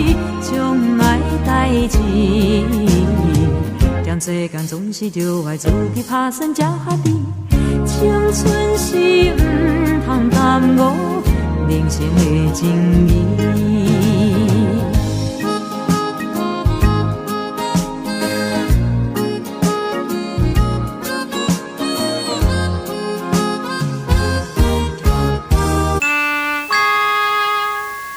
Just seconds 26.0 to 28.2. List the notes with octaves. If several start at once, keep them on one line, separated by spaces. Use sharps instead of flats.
D4 E7
G#4 C#6 G#6 C7